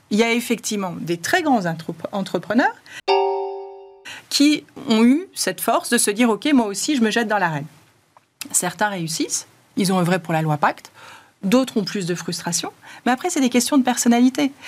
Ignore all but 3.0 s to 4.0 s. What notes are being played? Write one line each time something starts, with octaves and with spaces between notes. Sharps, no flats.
G4 C#5 F#5 G5 A5 A#5